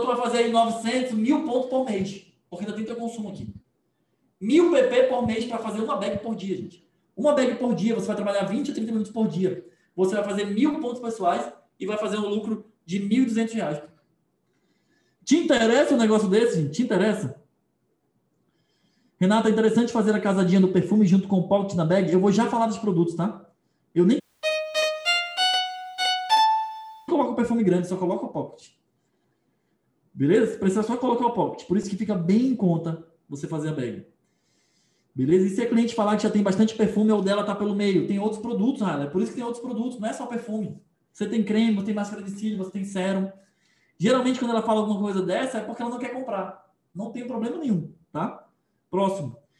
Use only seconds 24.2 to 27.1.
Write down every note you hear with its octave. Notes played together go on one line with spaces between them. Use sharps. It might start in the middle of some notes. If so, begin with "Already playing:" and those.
D#5
D#5
F5
F#5
F#5
A5